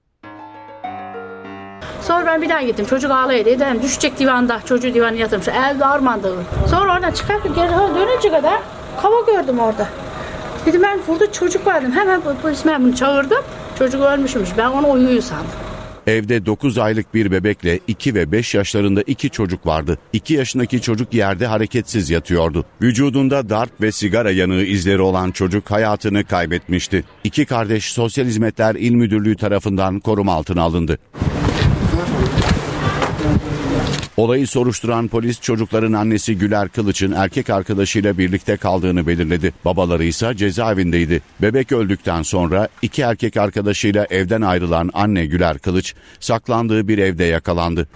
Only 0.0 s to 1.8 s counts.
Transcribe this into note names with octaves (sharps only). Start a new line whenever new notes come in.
G#2 C#5
A5
C#5
C#5
G2 F#5
C#5
A#4
A#4
G2 G4
D4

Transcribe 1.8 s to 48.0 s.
Sonra ben bir daha gittim. Çocuk ağlaydı. Dedim düşecek divanda. Çocuğu divanı yatırmış. Elde armandı. Sonra oradan çıkarken geri dönünce kadar kava gördüm orada. Dedim ben burada çocuk vardım. Hemen polis memuru çağırdım. Çocuk ölmüşmüş. Ben onu uyuyor sandım. Evde 9 aylık bir bebekle 2 ve 5 yaşlarında iki çocuk vardı. 2 yaşındaki çocuk yerde hareketsiz yatıyordu. Vücudunda darp ve sigara yanığı izleri olan çocuk hayatını kaybetmişti. İki kardeş Sosyal Hizmetler İl Müdürlüğü tarafından koruma altına alındı. Olayı soruşturan polis çocukların annesi Güler Kılıç'ın erkek arkadaşıyla birlikte kaldığını belirledi. Babaları ise cezaevindeydi. Bebek öldükten sonra iki erkek arkadaşıyla evden ayrılan anne Güler Kılıç saklandığı bir evde yakalandı.